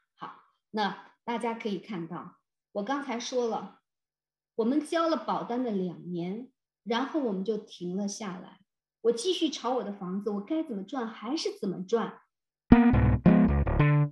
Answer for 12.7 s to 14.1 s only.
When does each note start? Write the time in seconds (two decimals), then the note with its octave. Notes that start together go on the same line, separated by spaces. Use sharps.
12.72 A#3 B3
12.93 C2 G#2 B2
13.26 F3 G#3 A3 B3
13.45 D1 C#2
13.66 D1
13.79 D3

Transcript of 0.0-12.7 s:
好，那大家可以看到，我刚才说了，我们交了保单的两年，然后我们就停了下来。我继续炒我的房子，我该怎么赚还是怎么赚？